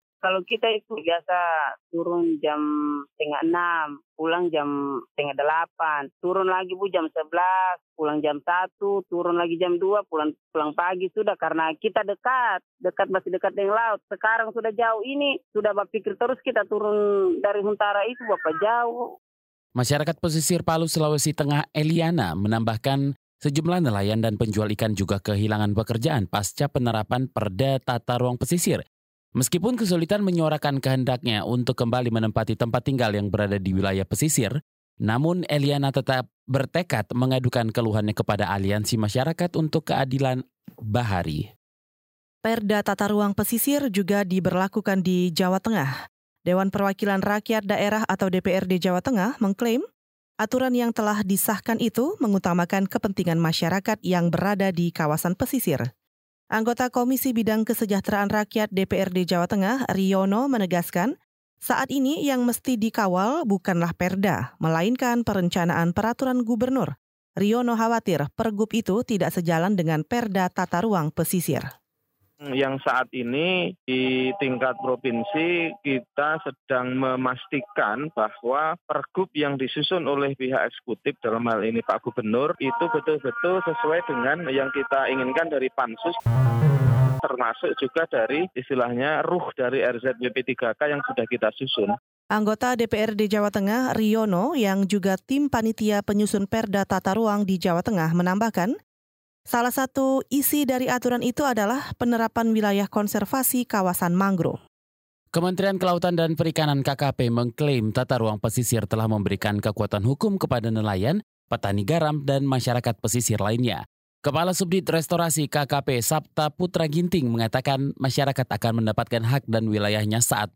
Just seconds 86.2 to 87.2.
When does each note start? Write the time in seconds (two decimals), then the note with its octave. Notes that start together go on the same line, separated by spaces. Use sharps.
86.26 A#2
86.35 C3
86.46 A#2
86.62 D#3
86.67 C#3
86.77 C3
86.87 A#2
86.98 C3